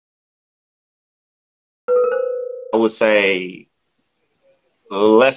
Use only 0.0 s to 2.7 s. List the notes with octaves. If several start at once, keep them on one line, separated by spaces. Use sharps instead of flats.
B4
A4
A#4
C5